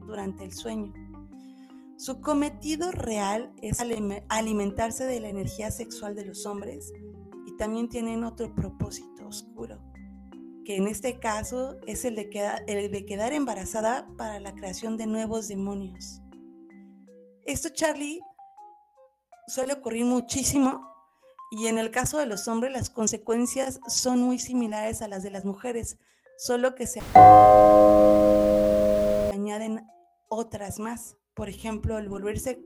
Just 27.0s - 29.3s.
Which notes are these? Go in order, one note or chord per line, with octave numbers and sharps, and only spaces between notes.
G#2 C5 F#5